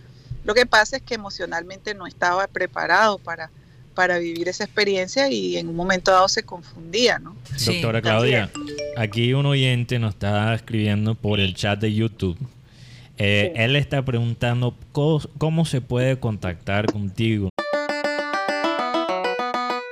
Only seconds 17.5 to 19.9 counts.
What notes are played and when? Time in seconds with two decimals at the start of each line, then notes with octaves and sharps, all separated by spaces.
17.58 D5
17.73 D4
17.89 D4
18.04 D4
18.19 D5
18.33 G4
18.48 D4
18.64 E4
18.79 B3
18.94 E4
19.09 F#3
19.24 B4
19.39 B3
19.54 B3
19.70 B4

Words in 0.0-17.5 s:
Lo que pasa es que emocionalmente no estaba preparado para, para vivir esa experiencia y en un momento dado se confundía, ¿no? Sí, Doctora Claudia, aquí un oyente nos está escribiendo por el chat de YouTube. Eh, Él está preguntando cómo, cómo se puede contactar contigo.